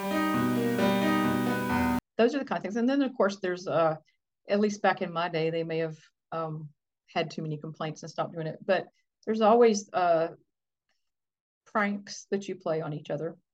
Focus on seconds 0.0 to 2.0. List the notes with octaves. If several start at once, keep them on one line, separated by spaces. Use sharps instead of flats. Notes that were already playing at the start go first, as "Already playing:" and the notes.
Already playing: G3
D#4
B2
A#3
G3
D#4
B2
B3
E2